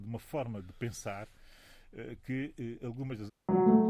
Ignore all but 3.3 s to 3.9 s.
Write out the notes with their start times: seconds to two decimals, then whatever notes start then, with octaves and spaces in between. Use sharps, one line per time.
3.49 F#3
3.66 A3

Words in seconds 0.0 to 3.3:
de uma forma de pensar uh, que uh, algumas das